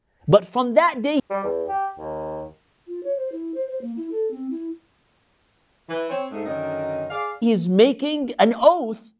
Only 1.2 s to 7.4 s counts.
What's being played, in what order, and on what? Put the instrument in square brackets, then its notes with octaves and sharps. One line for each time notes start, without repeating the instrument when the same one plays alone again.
[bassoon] G3
E2
G4
D#2
[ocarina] F4
C#5
C5
E4
C5
C5
A#3
E4
A4
C4
E4
[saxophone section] E3
C4 C5 C#5
G#2 A3
F#2 D3 D#3 D#5
G#4 D5 F5